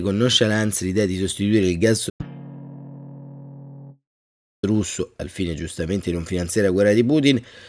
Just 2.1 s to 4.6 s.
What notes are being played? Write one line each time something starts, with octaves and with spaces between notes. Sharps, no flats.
C#3 F3 A#3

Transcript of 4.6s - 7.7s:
russo, al fine giustamente di non finanziare la guerra di Putin,